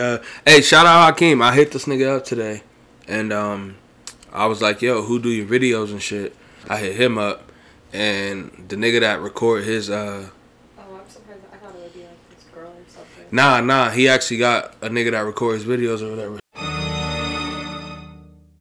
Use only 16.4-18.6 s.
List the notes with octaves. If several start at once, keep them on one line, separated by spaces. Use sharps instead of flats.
D#2 D#3 F#3 D4 A4 D#6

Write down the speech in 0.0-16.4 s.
Uh, hey, shout out Hakeem. I hit this nigga up today, and um, I was like, "Yo, who do your videos and shit?" I hit him up, and the nigga that record his uh, Oh, I'm surprised. I thought it would be like this girl or something. Nah, nah, he actually got a nigga that records videos or whatever.